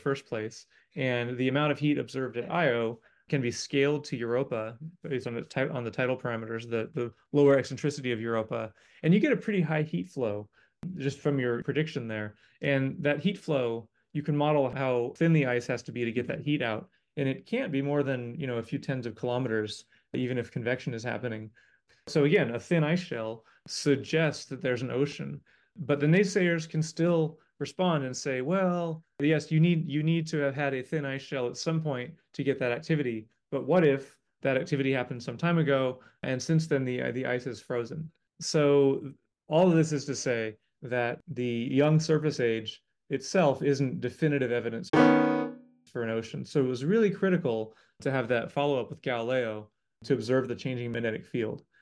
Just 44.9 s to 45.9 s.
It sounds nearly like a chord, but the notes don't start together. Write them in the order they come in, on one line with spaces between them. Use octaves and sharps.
D#3 B3 C#4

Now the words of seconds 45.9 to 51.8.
for an ocean. So it was really critical to have that follow up with Galileo to observe the changing magnetic field.